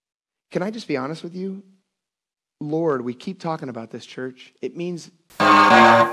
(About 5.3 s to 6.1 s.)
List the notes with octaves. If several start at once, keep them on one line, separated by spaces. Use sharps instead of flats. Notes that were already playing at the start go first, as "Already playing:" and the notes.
G2
A2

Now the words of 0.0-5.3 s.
Can I just be honest with you? Lord, we keep talking about this church. It means,